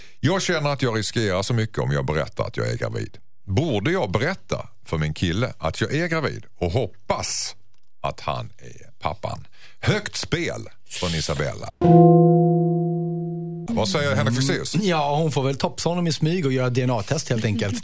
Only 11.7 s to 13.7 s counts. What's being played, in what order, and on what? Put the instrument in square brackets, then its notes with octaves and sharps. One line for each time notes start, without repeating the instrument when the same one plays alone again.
[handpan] E3 E4 F4